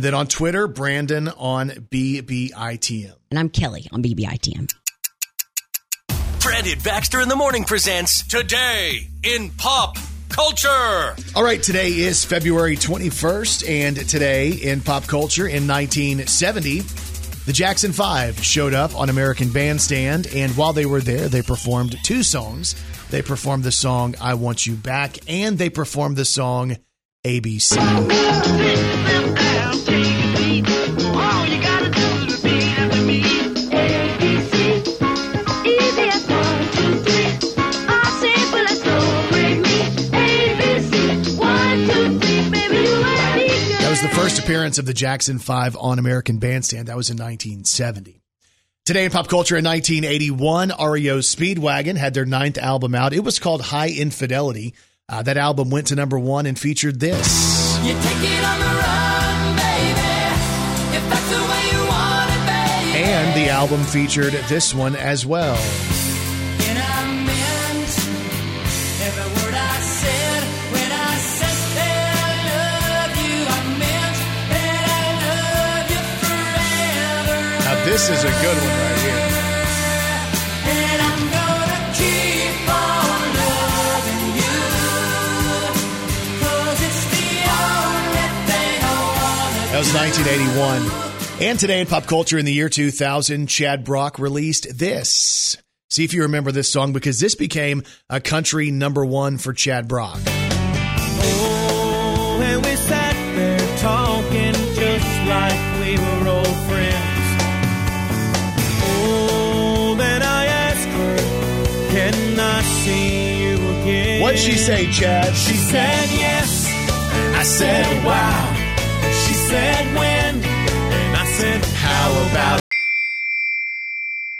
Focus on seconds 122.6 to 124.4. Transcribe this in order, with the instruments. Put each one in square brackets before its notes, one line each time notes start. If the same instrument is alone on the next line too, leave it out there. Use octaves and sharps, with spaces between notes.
[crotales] C7 D7